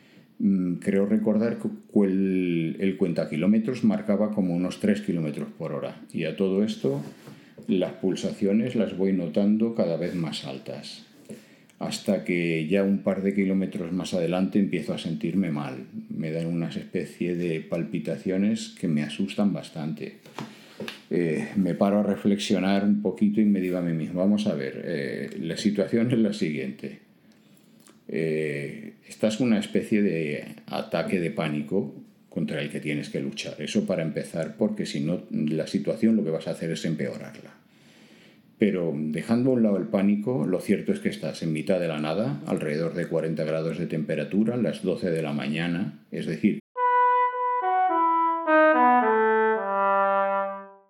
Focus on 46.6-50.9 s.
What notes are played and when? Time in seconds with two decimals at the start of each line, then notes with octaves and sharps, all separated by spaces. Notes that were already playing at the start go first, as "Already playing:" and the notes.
46.78 B4
47.34 B4
47.62 F#4
47.90 E4
48.46 D#4
48.74 B3
49.02 A3
49.58 G3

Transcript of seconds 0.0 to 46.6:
Mm, creo recordar que el, el cuenta kilómetros marcaba como unos 3 kilómetros por hora. Y a todo esto, las pulsaciones las voy notando cada vez más altas. Hasta que ya un par de kilómetros más adelante empiezo a sentirme mal. Me dan unas especie de palpitaciones que me asustan bastante. Eh, me paro a reflexionar un poquito y me digo a mí mismo, vamos a ver, eh, la situación es la siguiente. Eh, esta es una especie de ataque de pánico contra el que tienes que luchar. Eso para empezar, porque si no, la situación lo que vas a hacer es empeorarla. Pero dejando a un lado el pánico, lo cierto es que estás en mitad de la nada, alrededor de 40 grados de temperatura, las 12 de la mañana, es decir,